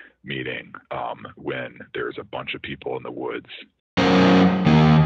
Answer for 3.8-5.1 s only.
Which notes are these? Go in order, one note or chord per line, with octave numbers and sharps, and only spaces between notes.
F#3 C#4 A#4 C5
D#3 A#3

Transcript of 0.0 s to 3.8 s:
meaning um, when there's a bunch of people in the woods